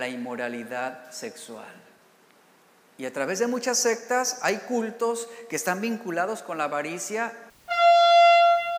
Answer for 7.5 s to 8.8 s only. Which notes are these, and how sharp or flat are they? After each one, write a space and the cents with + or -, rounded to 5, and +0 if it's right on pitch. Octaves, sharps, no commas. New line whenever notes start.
F5 -30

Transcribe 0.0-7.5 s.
la inmoralidad sexual. Y a través de muchas sectas hay cultos que están vinculados con la avaricia